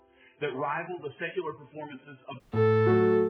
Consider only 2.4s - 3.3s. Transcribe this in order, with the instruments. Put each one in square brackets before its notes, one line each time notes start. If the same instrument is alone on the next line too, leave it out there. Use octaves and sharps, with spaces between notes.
[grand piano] A2 [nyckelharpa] A4
[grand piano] F#3 A3 F#4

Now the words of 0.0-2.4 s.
that rival the secular performances of